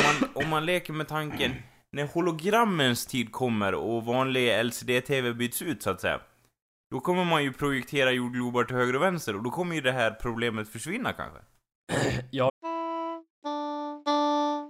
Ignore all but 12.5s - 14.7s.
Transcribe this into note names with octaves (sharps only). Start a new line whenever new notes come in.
E4
D4
D4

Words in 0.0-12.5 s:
man, om man leker med tanken, när hologrammens tid kommer och vanlig LCD-TV byts ut, så att säga. Då kommer man ju projektera jordglobar till höger och vänster och då kommer ju det här problemet försvinna kanske. Ja,